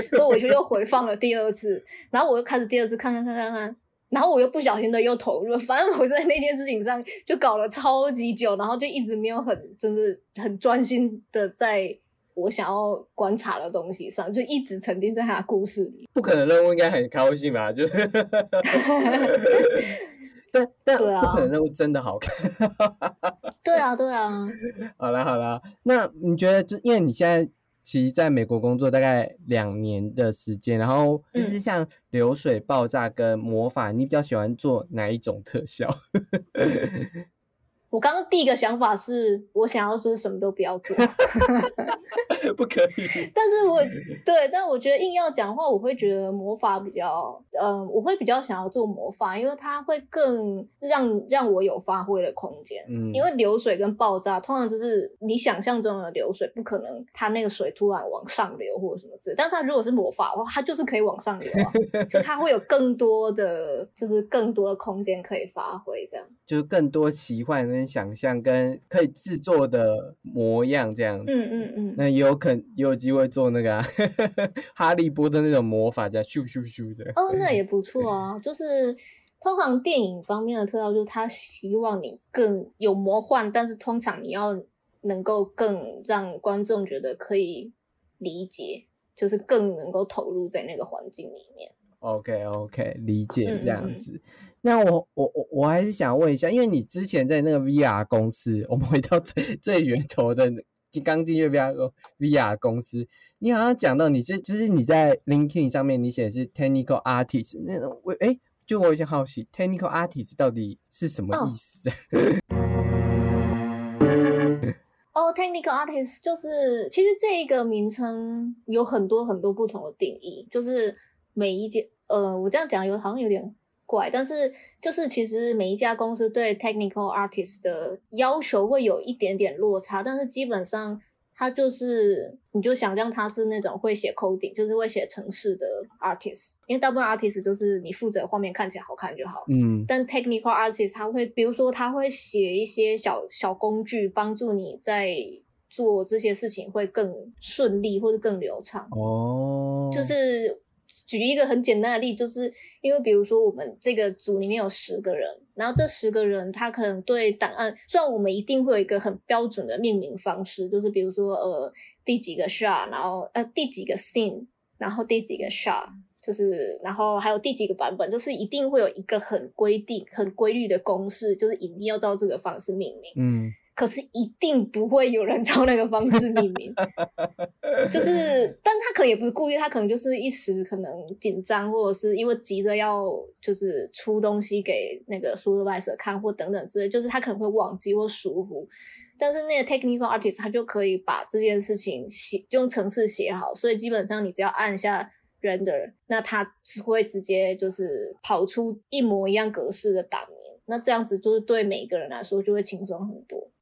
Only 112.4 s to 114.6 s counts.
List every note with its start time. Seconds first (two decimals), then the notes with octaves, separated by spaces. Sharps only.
112.51 E2 A#2 F#3 A#3
114.01 D3 C#4 C#5 D5